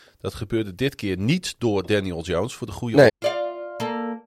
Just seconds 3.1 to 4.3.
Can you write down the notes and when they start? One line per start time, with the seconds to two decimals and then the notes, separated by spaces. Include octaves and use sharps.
3.22 F4 D5 F5
3.80 A#3 A4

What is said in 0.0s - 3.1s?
Dat gebeurde dit keer niet door Daniel Jones voor de goede Nee.